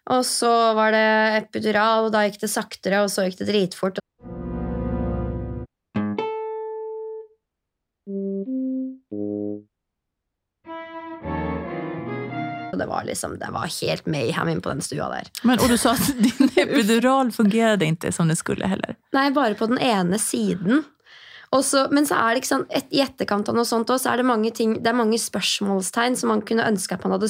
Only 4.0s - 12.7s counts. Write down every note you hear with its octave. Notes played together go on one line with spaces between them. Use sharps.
G1 C2 A#2 F3 B3
G#2
A4
G3
C4
G#2
E4
D#2 D#3 F3 C#4 A4 C#5
D#3 E3 F#3 C4 F4
B2 A#3 C#4 G#4
D#3 F5